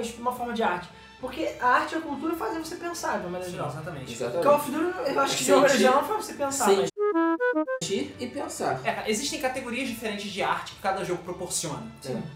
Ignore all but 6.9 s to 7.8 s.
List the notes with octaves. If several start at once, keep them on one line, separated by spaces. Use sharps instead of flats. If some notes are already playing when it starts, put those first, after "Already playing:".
G#4
E4
B4
D#4
C5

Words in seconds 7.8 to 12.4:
Sentir e pensar. É, existem categorias diferentes de arte que cada jogo proporciona. Sim.